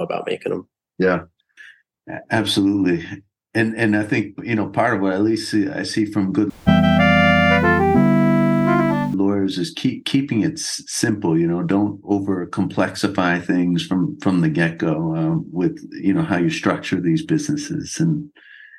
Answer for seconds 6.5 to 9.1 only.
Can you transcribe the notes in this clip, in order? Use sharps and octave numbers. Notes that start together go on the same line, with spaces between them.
F2 E3 G3 B3 E5 G5
E5 G5
D5 F5
B4
F4 A4
G4
D3 G3 B3 E4
F4
E4
D4